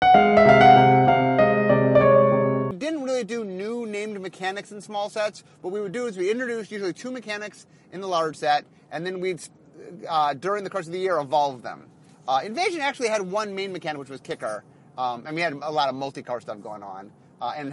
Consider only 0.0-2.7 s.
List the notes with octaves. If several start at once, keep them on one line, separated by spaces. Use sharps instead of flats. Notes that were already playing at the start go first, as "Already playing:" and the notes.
F#5
G#3 F5
E5
C3 F5
F#5
C3
C3 F5
G#3 D#5
C3 D5
D5
G#3 C#5
C3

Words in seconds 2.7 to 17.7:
didn't really do new named mechanics in small sets. What we would do is we introduced usually two mechanics in the large set, and then we'd uh, during the course of the year evolve them. Uh, invasion actually had one main mechanic, which was kicker, um, and we had a lot of multi-card stuff going on, uh, and